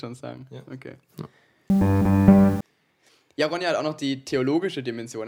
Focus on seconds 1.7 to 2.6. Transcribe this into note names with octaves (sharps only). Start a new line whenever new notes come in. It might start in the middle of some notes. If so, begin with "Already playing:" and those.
Already playing: G3
G2
G2
G3